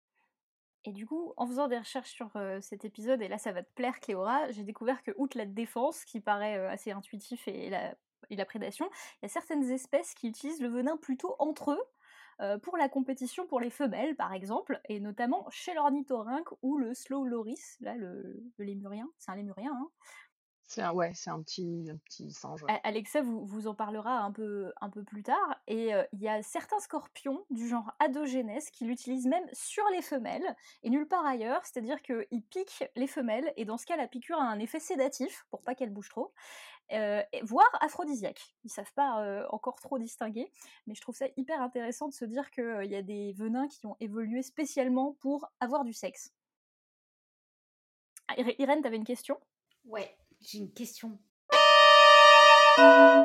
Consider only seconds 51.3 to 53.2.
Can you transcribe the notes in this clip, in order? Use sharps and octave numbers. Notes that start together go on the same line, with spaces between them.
D5 D#5 A#5
C#4 B4 E5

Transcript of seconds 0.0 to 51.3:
Et du coup, en faisant des recherches sur euh, cet épisode, et là ça va te plaire Cléora, j'ai découvert que outre la défense, qui paraît assez intuitif, et la, prédation, il y a certaines espèces qui utilisent le venin plutôt entre eux, pour la compétition pour les femelles par exemple, et notamment chez l'ornithorynque ou le slow loris, là le, le lémurien, c'est un lémurien, hein, C'est c'est un petit, singe. Alexa vous, en parlera un peu, plus tard. Et euh, il y a certains scorpions du genre Adogenes qui l'utilisent même sur les femelles et nulle part ailleurs. C'est-à-dire qu'ils piquent les femelles et dans ce cas, la piqûre a un effet sédatif pour pas qu'elles bougent trop, euh, voire aphrodisiaque. Ils savent pas euh, encore trop distinguer, mais je trouve ça hyper intéressant de se dire qu'il y a des venins qui ont évolué spécialement pour avoir du sexe. Ah, Irène, t'avais une question? Ouais, j'ai une question.